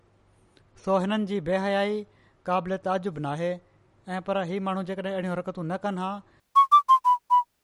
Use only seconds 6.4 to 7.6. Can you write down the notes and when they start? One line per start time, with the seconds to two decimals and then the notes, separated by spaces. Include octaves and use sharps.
6.56 C#6
6.72 D6
6.89 C6
7.05 B5
7.31 B5